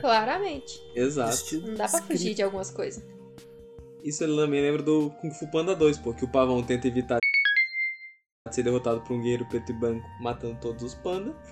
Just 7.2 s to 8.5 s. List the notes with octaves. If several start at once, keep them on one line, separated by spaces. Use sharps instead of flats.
C#7
C#7
G#6
C7